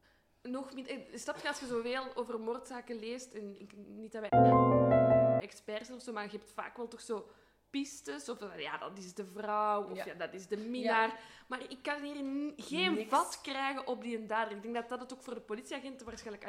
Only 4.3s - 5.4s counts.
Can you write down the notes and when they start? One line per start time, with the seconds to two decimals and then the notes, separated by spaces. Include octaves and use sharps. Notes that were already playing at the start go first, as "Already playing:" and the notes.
4.32 B2 A3 C4 F5
4.52 C6
4.71 D5
4.91 E5
5.10 E5